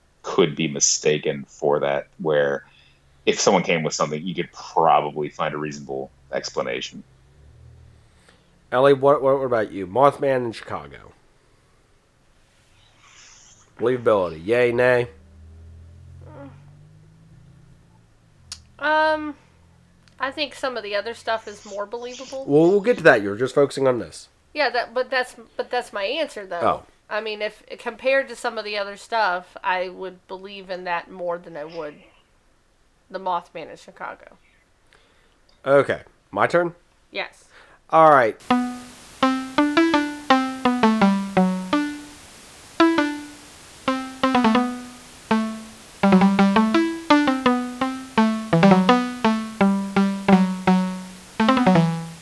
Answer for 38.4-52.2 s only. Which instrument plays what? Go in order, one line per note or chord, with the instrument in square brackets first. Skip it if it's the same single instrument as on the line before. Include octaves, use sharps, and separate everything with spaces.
[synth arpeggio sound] B3
C4
D4
E4
D4
C4
B3
A3
G3
F#3
D4
E4
D4
C4
C4
B3
A3
B3
A3
G3
F#3
G3
G3
A3
E4
D4
C4
B3
C4
A3
E3
G3
F#3
B3
A3
G3
G3
G3
F#3
F#3
A3
C4
B3
F#3
E3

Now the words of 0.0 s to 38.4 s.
could be mistaken for that. Where if someone came with something, you could probably find a reasonable explanation. Ellie, what, what what about you? Mothman in Chicago. Believability, yay, nay. Um, I think some of the other stuff is more believable. Well, we'll get to that. You're just focusing on this. Yeah, that but that's but that's my answer though. Oh. I mean, if compared to some of the other stuff, I would believe in that more than I would the Mothman in Chicago. Okay, my turn. Yes. All right.